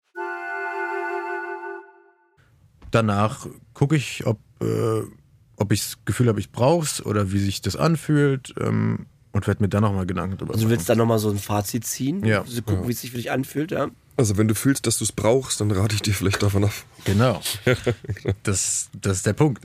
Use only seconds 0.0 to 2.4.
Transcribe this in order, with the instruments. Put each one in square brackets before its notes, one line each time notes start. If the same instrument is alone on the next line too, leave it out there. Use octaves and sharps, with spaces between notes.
[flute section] F4 G4 A5 F#6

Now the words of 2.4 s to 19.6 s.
Danach gucke ich, ob, äh, ob ich das Gefühl habe, ich brauche es oder wie sich das anfühlt ähm, und werde mir dann nochmal Gedanken drüber Also du willst da nochmal so ein Fazit ziehen? Ja. Also gucken, wie es sich für dich anfühlt, ja? Also wenn du fühlst, dass du es brauchst, dann rate ich dir vielleicht davon ab. Genau. Das, das ist der Punkt.